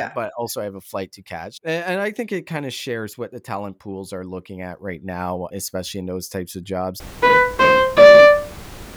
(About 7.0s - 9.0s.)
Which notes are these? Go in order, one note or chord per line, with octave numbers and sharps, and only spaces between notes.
B4
C5
D5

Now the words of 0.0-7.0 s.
Yeah. But also I have a flight to catch. And, and I think it kind of shares what the talent pools are looking at right now, especially in those types of jobs.